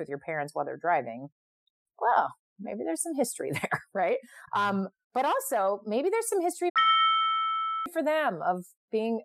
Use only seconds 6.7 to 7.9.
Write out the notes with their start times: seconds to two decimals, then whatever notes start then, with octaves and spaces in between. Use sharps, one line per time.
6.76 E6 A#6 C#7 G7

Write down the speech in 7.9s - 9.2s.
for them of being